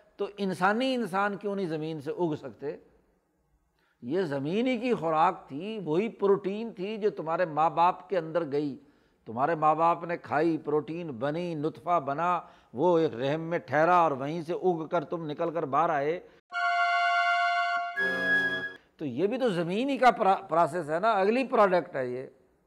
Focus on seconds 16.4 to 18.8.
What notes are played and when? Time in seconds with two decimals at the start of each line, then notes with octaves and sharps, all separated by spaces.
16.53 F5 C#6 F6 F#6
17.97 F#2 C3 G#6